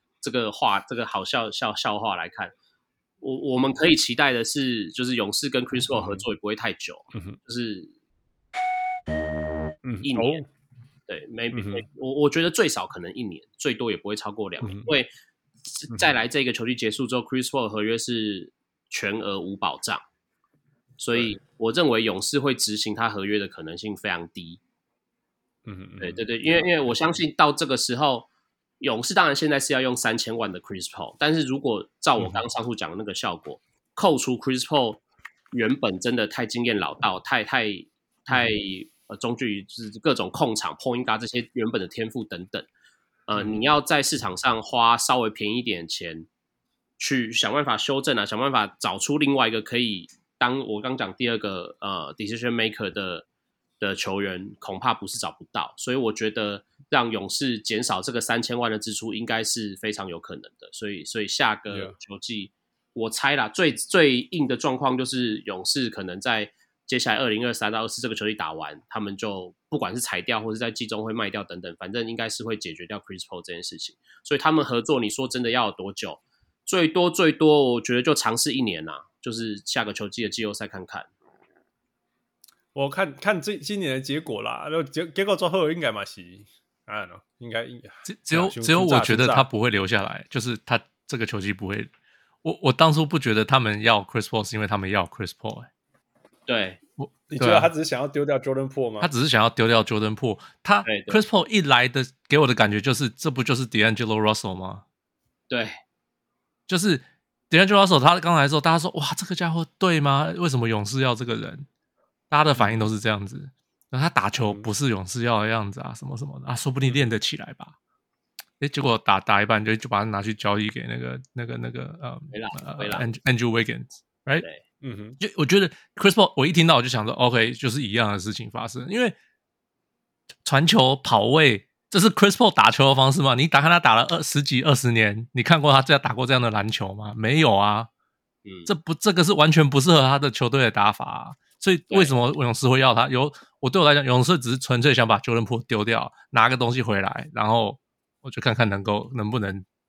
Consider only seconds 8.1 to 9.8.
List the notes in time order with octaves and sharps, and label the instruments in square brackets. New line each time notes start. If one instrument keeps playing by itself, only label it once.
[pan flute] F#5
[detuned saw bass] D#2 [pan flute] D#5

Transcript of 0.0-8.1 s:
这个话，这个好笑笑笑话来看，我我们可以期待的是，就是勇士跟 Chris Paul 合作也不会太久，嗯、就是